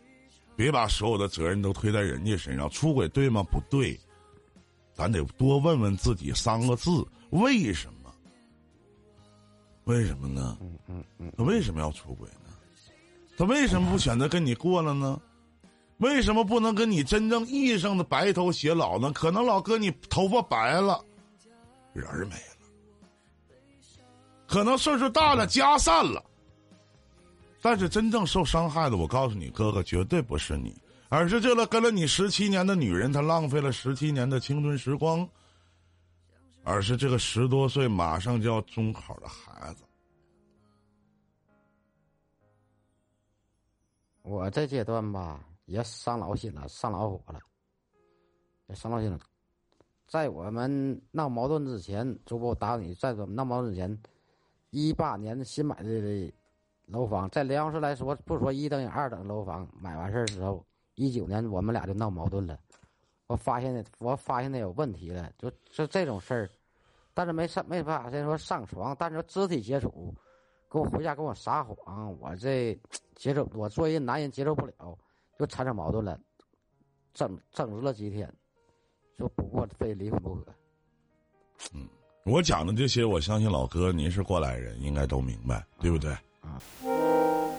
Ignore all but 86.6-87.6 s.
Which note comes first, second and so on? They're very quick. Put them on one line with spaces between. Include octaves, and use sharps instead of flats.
C4 A#4 E3 D#4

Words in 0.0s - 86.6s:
别把所有的责任都推在人家身上，出轨对吗？不对，咱得多问问自己三个字：为什么？为什么呢？嗯嗯嗯，他为什么要出轨呢？他为什么不选择跟你过了呢？为什么不能跟你真正意义上的白头偕老呢？可能老哥你头发白了，人儿没了；可能岁数大了，家散了。但是真正受伤害的，我告诉你，哥哥绝对不是你，而是这个跟了你十七年的女人，她浪费了十七年的青春时光，而是这个十多岁马上就要中考的孩子。我这阶段吧也伤老心了，上老火了，也伤老心了。在我们闹矛盾之前，主播我打你，在我们闹矛盾之前，一八年新买的楼房，在辽阳市来说，不说一等一二等楼房，买完事儿之后，一九年我们俩就闹矛盾了。我发现的我发现的有问题了，就就这种事儿，但是没上没办法，先说上床，但是肢体接触，跟我回家跟我撒谎，我这接受我作为一男人接受不了，就产生矛盾了，争争执了几天，就不过非离婚不可。嗯我讲的这些，我相信老哥您是过来人，应该都明白，对不对？